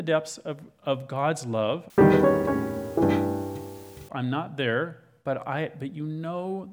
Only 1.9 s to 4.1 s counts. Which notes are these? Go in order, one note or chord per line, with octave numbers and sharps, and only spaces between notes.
E2 D#3 G3 G4
B4
C#4 C#5
C#4 C#5
E3
G2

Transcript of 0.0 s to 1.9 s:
depths of, of God's love.